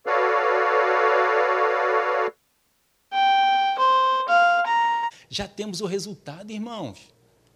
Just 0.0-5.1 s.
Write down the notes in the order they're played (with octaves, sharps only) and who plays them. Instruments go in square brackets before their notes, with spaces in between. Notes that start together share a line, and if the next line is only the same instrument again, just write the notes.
[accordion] F#4 A4 B4 C#5 D5 F5
[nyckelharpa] G5
C5
F5
A#5